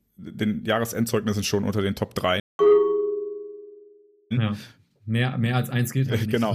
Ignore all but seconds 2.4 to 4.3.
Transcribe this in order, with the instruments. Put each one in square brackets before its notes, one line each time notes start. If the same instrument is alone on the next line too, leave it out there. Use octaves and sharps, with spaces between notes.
[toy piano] E4 G4 G#4 C#6